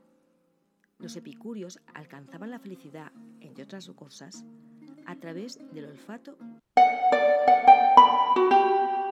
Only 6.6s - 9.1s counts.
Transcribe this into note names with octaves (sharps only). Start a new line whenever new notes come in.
F#5
D5
F#5
G5
B5
F#4
G4